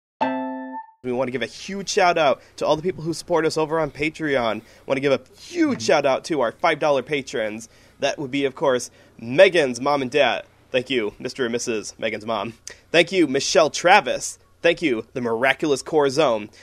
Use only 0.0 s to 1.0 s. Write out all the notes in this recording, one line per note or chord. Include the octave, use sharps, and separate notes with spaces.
C4 E5 A5